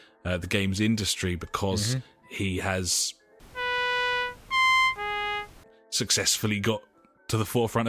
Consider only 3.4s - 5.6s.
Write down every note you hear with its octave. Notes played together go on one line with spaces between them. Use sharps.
B4
C6
G#4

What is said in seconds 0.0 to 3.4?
uh, the games industry because he has